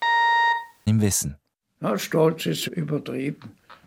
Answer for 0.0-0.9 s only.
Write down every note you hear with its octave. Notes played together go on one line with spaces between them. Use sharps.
A#5